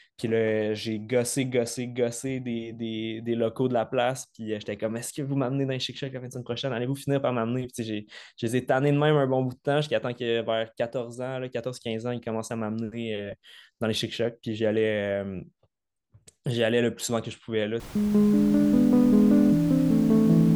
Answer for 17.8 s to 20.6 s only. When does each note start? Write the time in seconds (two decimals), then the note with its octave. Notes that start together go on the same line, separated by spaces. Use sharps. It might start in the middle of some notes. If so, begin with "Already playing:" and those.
17.95 G#3
18.14 G#3
18.34 D4
18.54 D4
18.73 B3
18.93 B3
19.13 G#3
19.31 D4
19.52 E3
19.71 C4
19.90 A3
20.10 A3
20.30 E3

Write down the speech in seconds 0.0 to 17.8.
Puis là, j'ai gossé, gossé, gossé des, des, locaux de la place. Puis j'étais comme, est-ce que vous m'amenez dans les chic la fin de semaine prochaine? Allez-vous finir par m'amener? Puis je les ai tannés de même un bon bout de temps jusqu'à temps que vers 14 ans, 14-15 ans, ils commençaient à m'amener dans les chic Puis j'y allais J'y allais le plus souvent que je pouvais là.